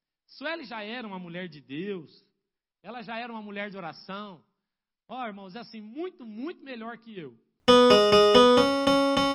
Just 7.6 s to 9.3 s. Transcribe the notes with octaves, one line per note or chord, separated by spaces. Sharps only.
B3
G#3
G#3
B3
C#4
C#4
C#4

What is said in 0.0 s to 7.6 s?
Suelen já era uma mulher de Deus, ela já era uma mulher de oração. Ó, oh, irmãos, é assim, muito, muito melhor que eu.